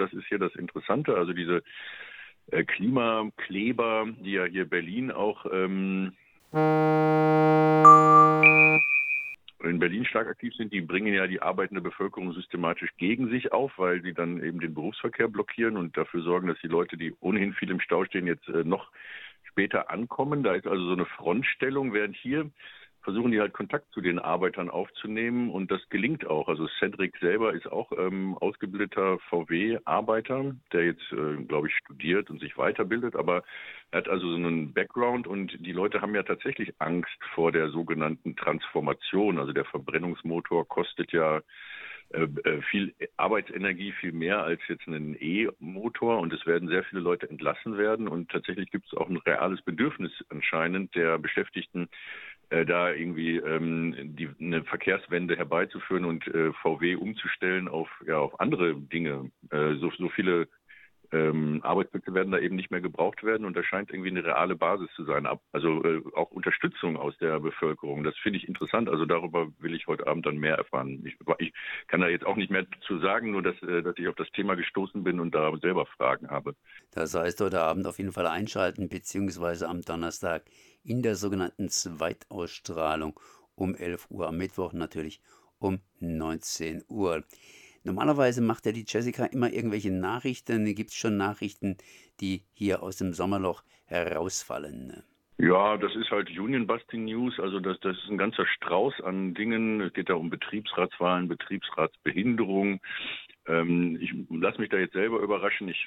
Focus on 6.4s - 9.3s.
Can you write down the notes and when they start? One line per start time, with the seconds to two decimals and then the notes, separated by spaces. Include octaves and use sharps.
6.54 D#3
7.85 D6
8.43 D7 D#7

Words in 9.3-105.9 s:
in Berlin stark aktiv sind, die bringen ja die arbeitende Bevölkerung systematisch gegen sich auf, weil sie dann eben den Berufsverkehr blockieren und dafür sorgen, dass die Leute, die ohnehin viel im Stau stehen, jetzt äh, noch später ankommen. Da ist also so eine Frontstellung, während hier versuchen die halt Kontakt zu den Arbeitern aufzunehmen und das gelingt auch. Also Cedric selber ist auch ähm, ausgebildeter VW-Arbeiter, der jetzt, äh, glaube ich, studiert und sich weiterbildet, aber er hat also so einen Background und die Leute haben ja tatsächlich Angst vor der sogenannten Transformation. Also der Verbrennungsmotor kostet ja äh, äh, viel Arbeitsenergie, viel mehr als jetzt einen E-Motor und es werden sehr viele Leute entlassen werden und tatsächlich gibt es auch ein reales Bedürfnis anscheinend der Beschäftigten, äh, da irgendwie ähm, die, eine Verkehrswende herbeizuführen und äh, VW umzustellen auf ja auf andere Dinge. Äh, so, so viele ähm, Arbeitsplätze werden da eben nicht mehr gebraucht werden und da scheint irgendwie eine reale Basis zu sein. Also äh, auch Unterstützung aus der Bevölkerung. Das finde ich interessant. Also darüber will ich heute Abend dann mehr erfahren. Ich, ich kann da jetzt auch nicht mehr zu sagen, nur dass, äh, dass ich auf das Thema gestoßen bin und da selber Fragen habe. Das heißt, heute Abend auf jeden Fall einschalten, beziehungsweise am Donnerstag in der sogenannten Zweitausstrahlung um 11 Uhr, am Mittwoch natürlich um 19 Uhr. Normalerweise macht ja die Jessica immer irgendwelche Nachrichten. Gibt es schon Nachrichten, die hier aus dem Sommerloch herausfallen? Ja, das ist halt Union Busting News. Also das, das ist ein ganzer Strauß an Dingen. Es geht da um Betriebsratswahlen, Betriebsratsbehinderung. Ähm, ich lasse mich da jetzt selber überraschen. Ich